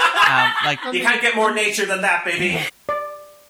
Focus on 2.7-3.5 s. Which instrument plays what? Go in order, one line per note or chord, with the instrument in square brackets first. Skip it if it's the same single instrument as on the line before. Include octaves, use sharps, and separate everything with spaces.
[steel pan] D5